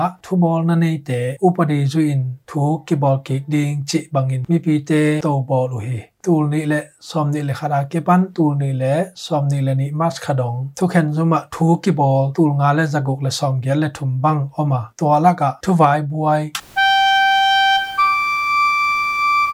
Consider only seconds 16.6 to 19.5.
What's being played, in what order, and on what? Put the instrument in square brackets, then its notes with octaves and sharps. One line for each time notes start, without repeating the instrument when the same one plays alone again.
[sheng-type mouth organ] G5
D6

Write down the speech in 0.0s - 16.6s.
သူဘောနနေတေဥပဒေဇွင် သူကိဘောကိဒင်းချိဘငင်မိပီတေတောဘောလူဟီ tu ni le som ni le khara ke pan tu ni le som ni le ni mas khadong thu khen zuma thu ki bol tu nga le zagok le som gel le thum bang oma to ala ka thu vai buai